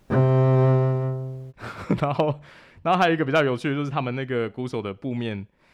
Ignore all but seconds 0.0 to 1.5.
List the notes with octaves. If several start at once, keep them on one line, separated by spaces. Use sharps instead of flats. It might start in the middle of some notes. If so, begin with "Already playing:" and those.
C3